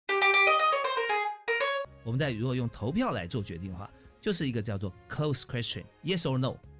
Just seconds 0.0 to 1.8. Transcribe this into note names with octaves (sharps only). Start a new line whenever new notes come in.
G4
G4
G4
D#5
D#5
C#5
C5
A#4
G#4
A#4
C#5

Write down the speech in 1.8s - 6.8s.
我们在如果用投票来做决定的话，就是一个叫做 close question，yes or no，